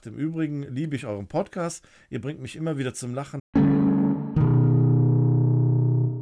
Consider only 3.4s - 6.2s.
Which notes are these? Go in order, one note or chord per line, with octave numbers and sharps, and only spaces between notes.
D3 G3 A3 C#4
B2 D#3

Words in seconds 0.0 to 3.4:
Im Übrigen liebe ich euren Podcast. Ihr bringt mich immer wieder zum Lachen.